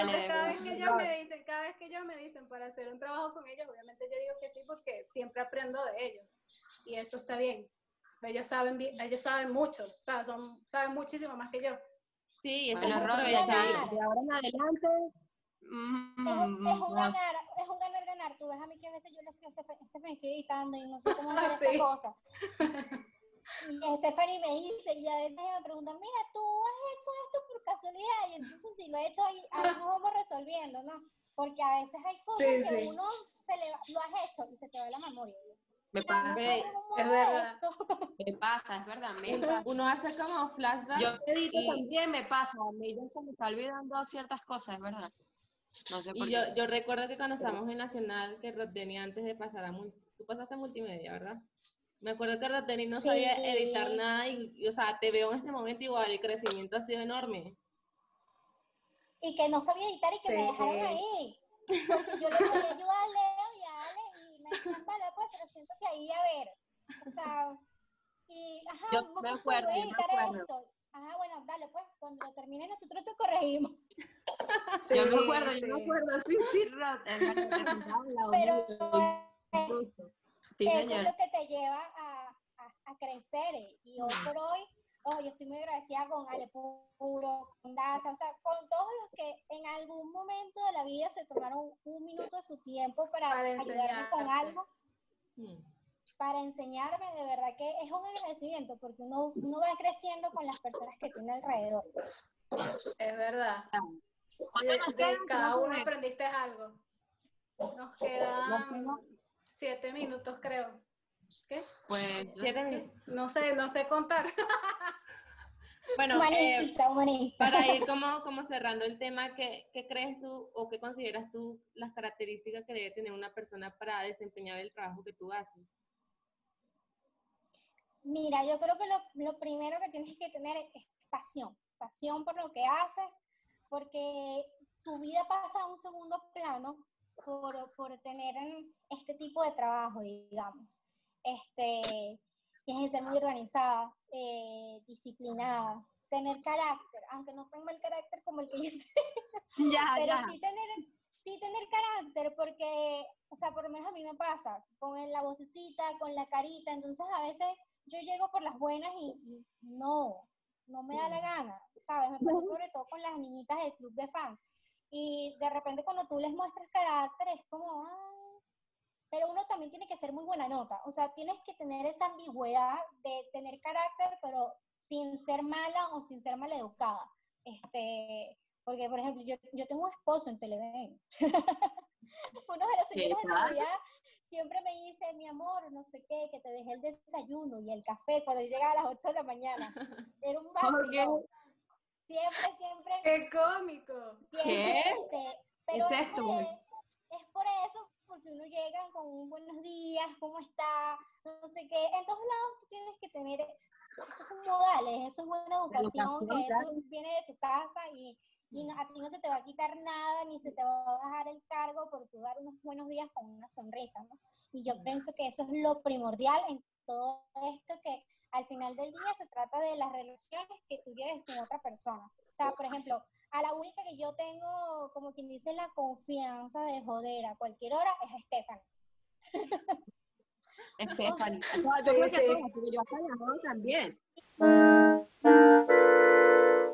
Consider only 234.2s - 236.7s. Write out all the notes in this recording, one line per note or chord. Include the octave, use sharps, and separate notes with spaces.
G#3 A3 D#4
A#3 D4 D#4
A#3 D4 F4 A4 B4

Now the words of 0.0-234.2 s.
Entonces, cada vez de que verdad. ellos me dicen, cada vez que ellos me dicen para hacer un trabajo con ellos, obviamente yo digo que sí porque siempre aprendo de ellos y eso está bien. Ellos saben, ellos saben mucho, o sea, son, saben muchísimo más que yo. Sí, eso Bueno, es Rod, aprovechar. ganar. de ahora en adelante. mm, Es un, es un no. ganar, es un ganar, ganar. Tú ves a mí que a veces yo le escribo a Stephanie, Stephanie, estoy editando y no sé cómo hacer Sí. esta cosa. Y Stephanie me dice, y a veces me pregunta, mira, tú has hecho esto por casualidad, y entonces si lo he hecho, ahí, ahí nos vamos resolviendo, ¿no? Porque a veces hay cosas Sí, que sí. uno se le va- lo has hecho y se te va la memoria. Me pasa, Ve, es verdad. me pasa, es verdad. Me Uno, pasa. uno hace como flashback. Yo edito y- también me pasa. A mí ya se me está olvidando ciertas cosas, es verdad. No sé por Y yo, qué. yo recuerdo que cuando estábamos en Nacional, que Rodney antes de pasar a tú pasaste a multimedia, ¿verdad? Me acuerdo que Rodney no Sí. sabía editar nada y, y, o sea, te veo en este momento igual, el crecimiento ha sido enorme. Y que no sabía editar y que Sí. me dejaron ahí. Porque yo le pedí ayuda a Leo y a Vale, pues, pero siento que ahí, a ver, o sea, y, ajá, Yo me acuerdo, voy a yo me editar acuerdo. esto. Ajá, bueno, dale, pues, cuando lo termine nosotros te corregimos. Sí, yo me acuerdo, sí. yo me acuerdo. Sí, sí, Rod. Es Pero es-. Sí, eso es señor. lo que te lleva a, a, crecer. Y hoy por hoy, oh, yo estoy muy agradecida con Ale Puro, con Daza, o sea, con todos los que en algún momento de la vida se tomaron un minuto de su tiempo para, ayudarme con algo. Mm. Para enseñarme, de verdad que es un agradecimiento, porque uno, uno va creciendo con las personas que tiene alrededor. Es verdad. De, cada uno aprendiste algo. Nos quedan siete minutos, creo. ¿Qué? Pues minutos. No sé, no sé contar. Bueno, eh, para ir como, como cerrando el tema, ¿qué, ¿qué, crees tú o qué consideras tú las características que debe tener una persona para desempeñar el trabajo que tú haces? Mira, yo creo que lo, lo primero que tienes que tener es pasión, pasión por lo que haces, porque tu vida pasa a un segundo plano por, por tener este tipo de trabajo, digamos. Este, tienes que ser muy organizada, eh, disciplinada, tener carácter, aunque no tenga el carácter como el que yo tengo, ya, pero sí tener sí tener carácter, porque, o sea, por lo menos a mí me pasa, con la vocecita, con la carita, entonces a veces yo llego por las buenas y, y no, no me da la gana, ¿sabes? Me pasó sobre todo con las niñitas del club de fans. Y de repente cuando tú les muestras carácter es como, pero uno también tiene que ser muy buena nota, o sea, tienes que tener esa ambigüedad de tener carácter, pero sin ser mala o sin ser maleducada. Este, porque, por ejemplo, yo, yo tengo un esposo en Televen. Uno de los señores de seguridad siempre me dice, mi amor, no sé qué, que te dejé el desayuno y el café cuando llega a las 8 de la mañana. Era un vacío. Siempre, siempre. ¡Qué cómico! Siempre, Este, pero es, por, es por eso, porque uno llega con un buenos días, ¿cómo está? No sé qué. En todos lados tú tienes que tener, esos son modales, eso es buena educación, que eso viene de tu casa y, y a ti no se te va a quitar nada, ni se te va a bajar el cargo por tu dar unos buenos días con una sonrisa, ¿no? Y yo pienso que eso es lo primordial en todo esto, que al final del día se trata de las relaciones que tú lleves con otra persona. O sea, por ejemplo, a la única que yo tengo, como quien dice, la confianza de joder a cualquier hora es Stephanie. Stephanie. yo creo que porque yo hasta llamado también.